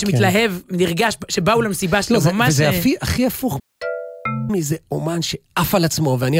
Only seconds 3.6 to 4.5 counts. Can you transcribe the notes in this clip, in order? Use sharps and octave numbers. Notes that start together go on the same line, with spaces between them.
B4 D5 E5 F6
C3 A3